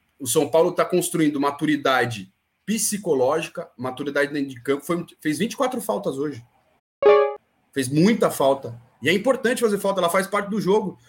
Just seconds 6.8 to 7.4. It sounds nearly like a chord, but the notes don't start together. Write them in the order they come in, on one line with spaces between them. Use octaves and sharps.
C#5 G#4 D5